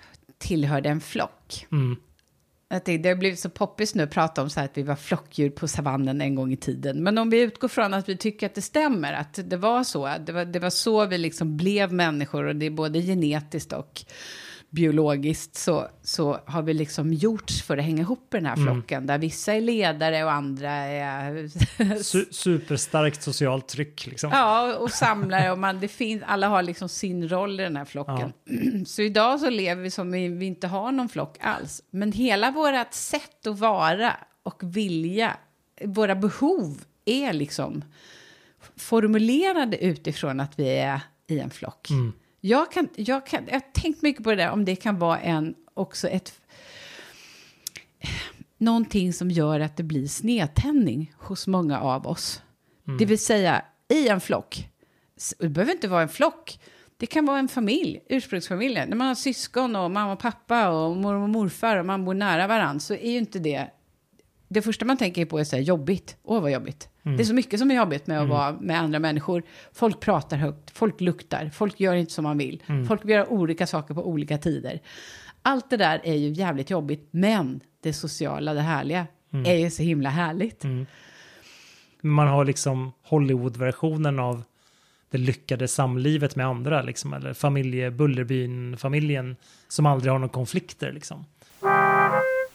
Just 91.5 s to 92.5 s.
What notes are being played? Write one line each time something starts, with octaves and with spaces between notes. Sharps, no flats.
C#3 E3 G#3 G4
C5